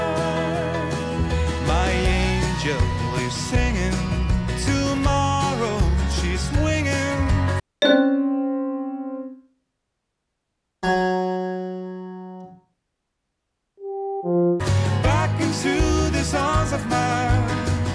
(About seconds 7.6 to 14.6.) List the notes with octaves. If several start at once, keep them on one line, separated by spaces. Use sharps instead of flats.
C4 C#4 D5 F#6
F#3 G#5 A#5
G4
F3